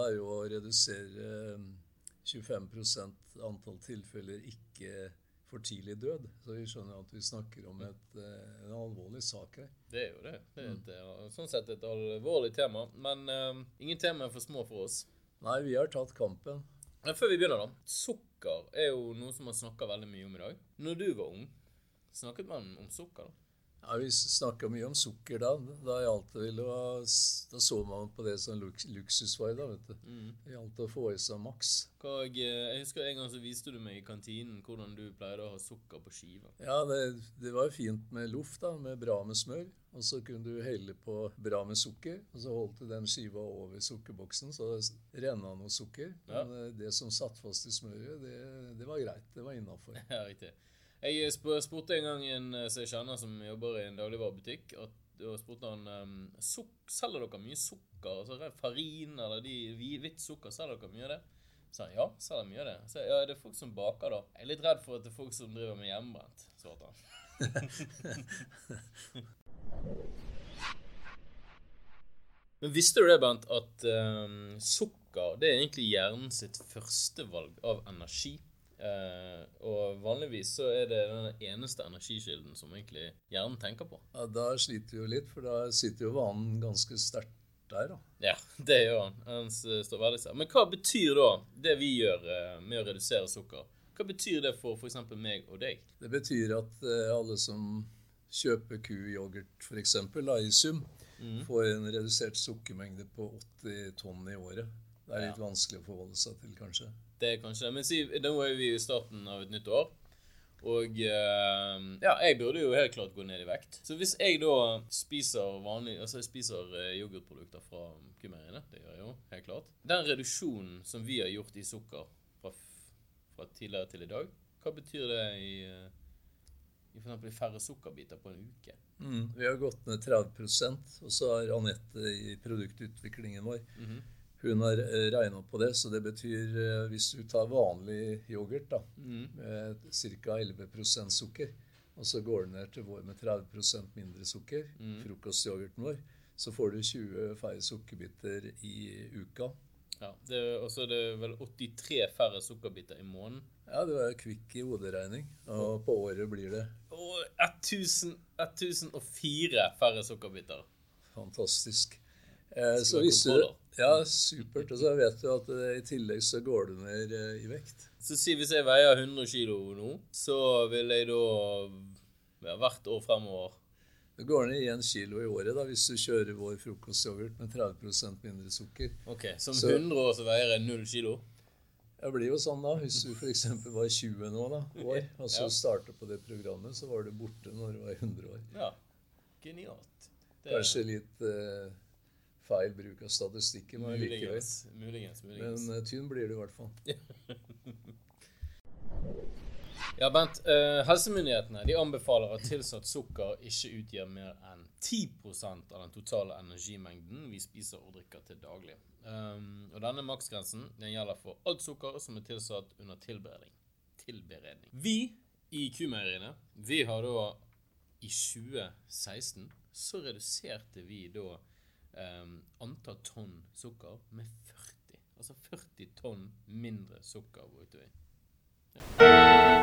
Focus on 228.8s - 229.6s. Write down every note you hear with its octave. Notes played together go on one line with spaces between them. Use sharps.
E2 A4 A#4 E5 F#5 A5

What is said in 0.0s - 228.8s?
er jo å redusere eh, 25 antall tilfeller ikke for tidlig død. Så vi skjønner at vi snakker om et, eh, en alvorlig sak her. Det er jo det. Det er et, mm. sånn sett et alvorlig tema. Men uh, ingen tema er for små for oss. Nei, vi har tatt kampen. Før vi begynner, da. Sukker er jo noe som man snakker veldig mye om i dag. Når du var ung, snakket man om sukker? da? Ja, Vi snakka mye om sukker da. Da, det, da så man på det som luksusvare. da, vet du. Mm. Det gjaldt å få i seg maks. Jeg, jeg husker En gang så viste du meg i kantinen hvordan du pleide å ha sukker på skiva. Ja, det, det var fint med loff, da, med bra med smør. Og så kunne du helle på bra med sukker. Og så holdt du den skiva over sukkerboksen, så det renna noe sukker. Ja. Men eh, det som satt fast i smøret, det, det var greit. Det var innafor. Ja, riktig. Jeg spurte en gang en eh, kjenner som jobber i en dagligvarebutikk, og spurte han um, selger dere mye sukker. Altså Farin eller de, hvitt sukker, selger dere mye av det? Så han ja, selger mye av det. Så ja, det er folk som baker, da. Jeg er litt redd for at det er folk som driver med hjemmebrent, svarte han. Men visste du det, Bent, at um, sukker det er egentlig hjernen sitt førstevalg av energi? Uh, og vanligvis så er det den eneste energikilden som egentlig hjernen tenker på. Ja, Da sliter vi jo litt, for da sitter jo vanen ganske sterkt der, da. Ja, det gjør han. Men hva betyr da det vi gjør uh, med å redusere sukker? Hva betyr det for f.eks. meg og deg? Det betyr at uh, alle som kjøper kuyoghurt f.eks. i sum, mm. får en redusert sukkermengde på 80 tonn i året. Det er litt ja. vanskelig å forholde seg til, kanskje. Det er kanskje det. Men si, nå er vi i starten av et nytt år. Og uh, ja, jeg burde jo helt klart gå ned i vekt. Så hvis jeg da spiser vanlig, altså jeg spiser uh, yoghurtprodukter fra kumeriene, det gjør jeg jo helt klart Den reduksjonen som vi har gjort i sukker fra, fra tidligere til i dag, hva betyr det i, uh, i f.eks. færre sukkerbiter på en uke? Mm, vi har gått ned 30% og så har Anette i produktutviklingen vår mm -hmm hun har eh, regna på det, så det betyr eh, hvis du tar vanlig yoghurt da, mm. med ca. 11% sukker, og så går du ned til vår med 30 mindre sukker, mm. frokostyoghurten vår, så får du 20 færre sukkerbiter i uka. Ja, Og så er det vel 83 færre sukkerbiter i måneden. Ja, det er kvikk i hoderegning. Og på året blir det Og 1004 færre sukkerbiter. Fantastisk. Eh, så hvis du, ja, supert. Og så vet du at eh, i tillegg så går du ned eh, i vekt. Så si hvis jeg veier 100 kg nå, så vil jeg da ja, hvert år fremover Det går ned 1 kilo i året da, hvis du kjører vår frokostyoghurt med 30% mindre sukker. Ok, Som så, 100 år så veier jeg 0 kilo? Det blir jo sånn, da. Hvis du f.eks. var 20 nå, da, år, og så ja. startet på det programmet, så var du borte når du var 100 år. Ja, genialt. Det... Kanskje litt eh, feil bruk av statistikken. Muligens, muligens, muligens. Men uh, tynn blir det i hvert fall. ja, Bent. Uh, helsemyndighetene de anbefaler at tilsatt sukker ikke utgjør mer enn 10% av den totale energimengden vi spiser og drikker til daglig. Um, og Denne maksgrensen den gjelder for alt sukker som er tilsatt under tilberedning. tilberedning. Vi i Kumeieriene vi har da i 2016 så reduserte vi da um, antall tonn sukker med 40. Altså 40 tonn mindre sukker brukte vi. Det